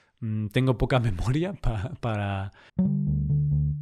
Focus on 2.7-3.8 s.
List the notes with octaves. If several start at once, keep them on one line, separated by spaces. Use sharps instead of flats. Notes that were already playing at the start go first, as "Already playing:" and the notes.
F#3
D3 G3
D2
D3
D2